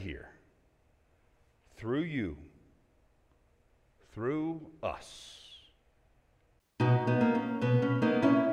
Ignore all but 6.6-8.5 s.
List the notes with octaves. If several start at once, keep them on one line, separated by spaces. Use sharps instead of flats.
B2 D#4 F#4
B3 D#4
A#3
C#4
B2 B3
C#4
A#3 B3 D#4
C#4 E4